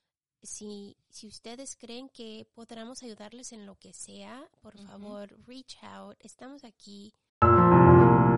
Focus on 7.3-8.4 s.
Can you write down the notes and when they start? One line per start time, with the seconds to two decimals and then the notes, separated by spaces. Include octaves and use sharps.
7.42 A#2 E6
7.57 F3
7.72 C2
7.86 A#2
8.01 A#3
8.17 A#3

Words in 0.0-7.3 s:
Si, si ustedes creen que podamos ayudarles en lo que sea, por favor, reach out. Estamos aquí,